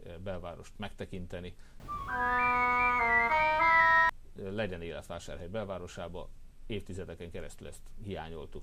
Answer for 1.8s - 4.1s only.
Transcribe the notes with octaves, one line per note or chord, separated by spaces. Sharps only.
D6
C#6
B3 G6
G#6
A6
D7
C#7
C#7
D7
C#7
A#3 C7
B6
C7
D#4 C#7
D7
E4 C7
B6
A#6